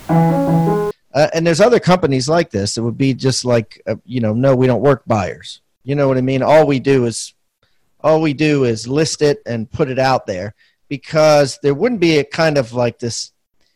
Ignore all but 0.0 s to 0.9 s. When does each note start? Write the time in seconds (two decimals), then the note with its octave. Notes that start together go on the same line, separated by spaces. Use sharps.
0.09 E3
0.28 C#4
0.47 E3
0.66 G#3